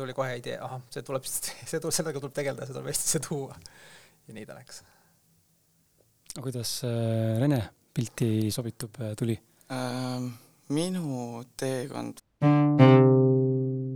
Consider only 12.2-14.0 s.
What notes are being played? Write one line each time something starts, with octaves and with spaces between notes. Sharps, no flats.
D3
C3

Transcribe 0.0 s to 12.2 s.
tuli kohe idee, ahah, see tuleb, see tuleb, sellega tuleb tegeleda, see tuleb Eestisse tuua. ja nii ta läks. kuidas äh, Rene pilti sobitub, äh, tuli? Ähm, minu teekond